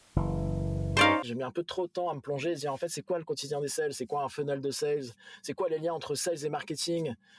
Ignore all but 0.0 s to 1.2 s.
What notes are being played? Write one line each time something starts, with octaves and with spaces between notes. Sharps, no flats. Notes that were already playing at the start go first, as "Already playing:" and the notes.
F#1 E3
G2 C#4 D#4 C5 D5 F5 C#6